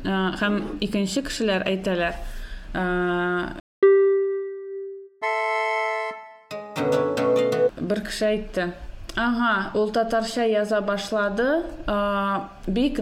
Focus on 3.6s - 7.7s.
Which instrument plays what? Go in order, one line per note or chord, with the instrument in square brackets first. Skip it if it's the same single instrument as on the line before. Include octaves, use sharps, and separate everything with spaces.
[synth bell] G4
[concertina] A4 E5 C6
[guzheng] G#3
F#2 B2 D3 F#3 G3
C#4 D4 E4 D5
B2 F#3 A3 C#4 F4
D5 D#5 F5
E3 B3 F#4